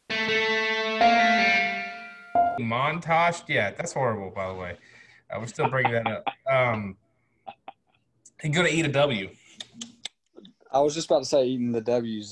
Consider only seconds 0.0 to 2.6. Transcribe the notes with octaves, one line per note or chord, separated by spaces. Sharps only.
A3
A3
A#3 F5
A3
G3
F5